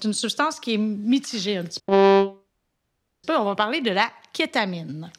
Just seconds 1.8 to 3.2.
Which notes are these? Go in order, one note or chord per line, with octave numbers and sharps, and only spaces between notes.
G3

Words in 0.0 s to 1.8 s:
une substance qui est mitigée un petit